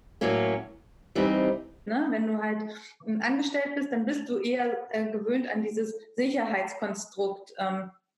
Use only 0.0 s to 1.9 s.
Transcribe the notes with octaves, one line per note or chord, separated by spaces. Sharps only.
A2 F#3 A#3 C#4 F#4
C3 E3 G3 C4 D#4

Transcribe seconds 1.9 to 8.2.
Ne? Wenn du halt angestellt bist, dann bist du eher äh, gewöhnt an dieses Sicherheitskonstrukt ähm,